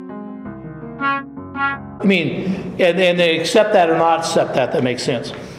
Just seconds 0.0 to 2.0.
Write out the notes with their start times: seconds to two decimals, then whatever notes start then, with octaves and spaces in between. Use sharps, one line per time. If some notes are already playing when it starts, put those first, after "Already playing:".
Already playing: F#3 C4
0.09 G#3
0.28 C4
0.45 C2
0.64 D#3
0.81 A#3
1.00 C#3 C#4
1.18 C#3
1.37 F#2
1.54 C#3 C#4
1.73 C#2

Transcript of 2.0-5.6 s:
I mean, and, and they accept that or not accept that, that makes sense.